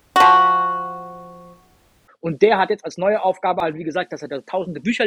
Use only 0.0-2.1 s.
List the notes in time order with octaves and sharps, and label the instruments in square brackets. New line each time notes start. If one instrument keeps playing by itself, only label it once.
[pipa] F3 F#4